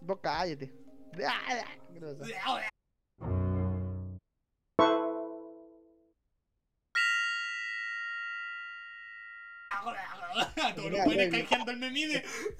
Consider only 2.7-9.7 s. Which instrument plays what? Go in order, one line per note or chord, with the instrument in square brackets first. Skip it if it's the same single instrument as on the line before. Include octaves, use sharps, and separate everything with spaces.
[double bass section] B1 F#2
[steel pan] E4 A4 B4 C5 E5 C#6
[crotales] F6 A#6 B6 E7 F7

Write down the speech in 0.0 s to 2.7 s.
Vos cállate. Ah.